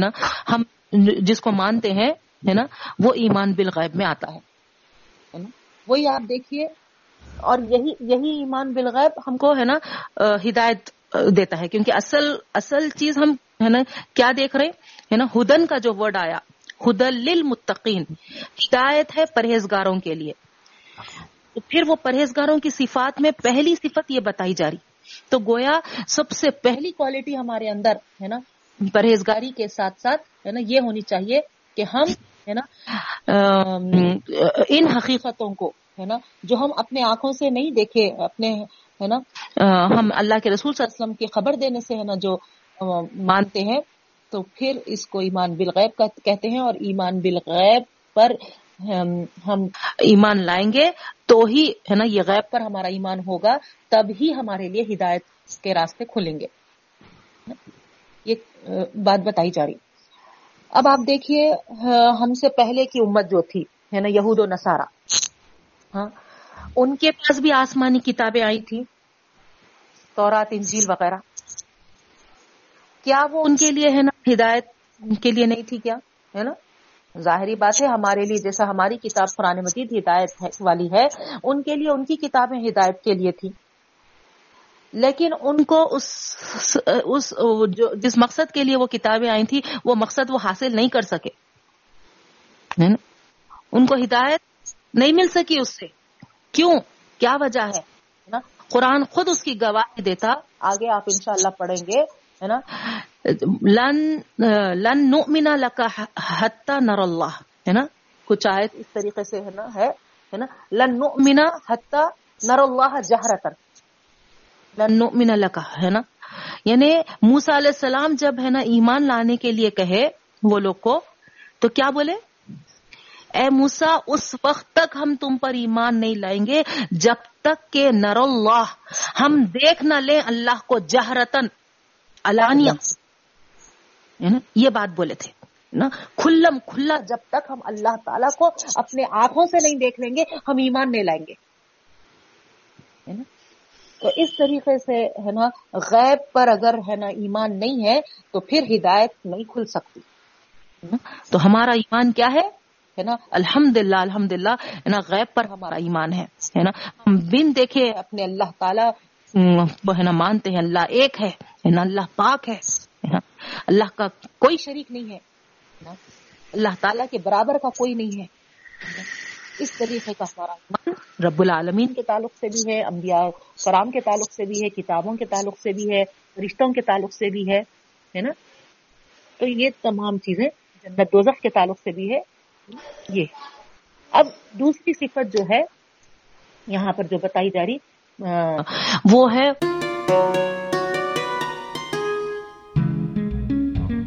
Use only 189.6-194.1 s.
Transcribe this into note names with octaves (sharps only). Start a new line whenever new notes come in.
F4
D5
F#3
C#5
F#4
D5
B4
A#5
C6
G#4
C#3 E3 G#3
G#3
B1
C#4
D1 G#1 F#2
A#3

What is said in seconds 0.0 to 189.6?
نا، ہم جس کو مانتے ہیں، ہے نا، وہ ایمان بالغیب میں آتا ہے وہی آپ دیکھیے، اور یہی یہی ایمان بالغیب ہم کو، ہے نا ہدایت دیتا ہے، کیونکہ اصل اصل چیز ہم، ہے نا، کیا دیکھ رہے ہیں؟ نا، ہدن کا جو ورڈ آیا ہدل للمتقین۔ ہدایت ہے پرہیزگاروں کے لیے۔ تو پھر وہ پرہیزگاروں کی صفات میں پہلی صفت یہ بتائی جا رہی۔ تو گویا سب سے پہلی کوالٹی ہمارے اندر ہے نا، پرہیزگاری کے ساتھ ساتھ ہے نا، یہ ہونی چاہیے کہ ہم ہے نا ان حقیقتوں کو ہے نا، جو ہم اپنے آنکھوں سے نہیں دیکھے، اپنے ہے نا ہم اللہ کے رسول صلی اللہ علیہ وسلم کی خبر دینے سے ہے نا، جو مانتے ہیں تو پھر اس کو ایمان بالغیب کہتے ہیں اور ایمان بالغیب پر ہم ایمان لائیں گے تو ہی، ہے نا، یہ غیب پر ہمارا ایمان ہوگا تب ہی ہمارے لیے ہدایت کے راستے کھلیں گے۔ یہ بات بتائی جا رہی۔ اب آپ دیکھیے، ہم سے پہلے کی امت جو تھی، ہے نا، یہود و نصارہ۔ ہاں ان کے پاس بھی آسمانی کتابیں آئی تھی تورات، انجیل وغیرہ۔ کیا وہ ان کے لیے ہے نا ہدایت؟ کے لیے نہیں تھی کیا؟ ہے نا؟ ظاہری بات ہے، ہمارے لیے جیسا ہماری کتاب قرآن مجید ہدایت والی ہے، ان کے لیے ان کی کتابیں ہدایت کے لیے تھی لیکن ان کو اس اس، جو، جس مقصد کے لیے وہ کتابیں آئی تھی وہ مقصد وہ حاصل نہیں کر سکے۔ ان کو ہدایت نہیں مل سکی اس سے۔ کیوں؟ کیا وجہ ہے؟ قرآن خود اس کی گواہی دیتا، آگے آپ انشاءاللہ پڑھیں گے۔ ہے نا؟ لن لن نؤمن لك حتى نر اللہ، ہے نا؟ کچھ آیت اس طریقے سے ہے نا ہے نا؟ لن نؤمن حتى نر اللہ جہرتن لن نؤمن لك ہے نا؟ یعنی موسا علیہ السلام جب ہے نا ایمان لانے کے لیے کہے وہ لوگ کو، تو کیا بولے؟ اے موسا اس وقت تک ہم تم پر ایمان نہیں لائیں گے، جب تک کہ نر اللہ، ہم دیکھ نہ لیں اللہ کو جہرتن الانیہ یہ بات بولے تھے نا؟ کھلم کھلا جب تک ہم اللہ تعالیٰ کو اپنے آنکھوں سے نہیں دیکھ لیں گے ہم ایمان نہیں لائیں گے۔ تو اس طریقے سے ہے نا غیب پر اگر ہے نا ایمان نہیں ہے تو پھر ہدایت نہیں کھل سکتی۔ تو ہمارا ایمان کیا ہے؟ نا الحمد للہ الحمد للہ ہے نا غیب پر ہمارا ایمان ہے نا۔ ہم بن دیکھے اپنے اللہ تعالیٰ ہے نا مانتے ہیں اللہ ایک ہے۔ اللہ پاک ہے۔ اللہ کا کوئی شریک نہیں ہے۔ اللہ تعالیٰ کے برابر کا کوئی نہیں ہے۔ اس طریقے کا سارا ایمان رب العالمین کے تعلق سے بھی ہے، انبیاء کرام کے تعلق سے بھی ہے، کتابوں کے تعلق سے بھی ہے رشتوں کے تعلق سے بھی ہے نا؟ تو یہ تمام چیزیں جنت دوزخ کے تعلق سے بھی ہے۔ یہ۔ اب دوسری صفت جو ہے، یہاں پر جو بتائی جا رہی وہ ہے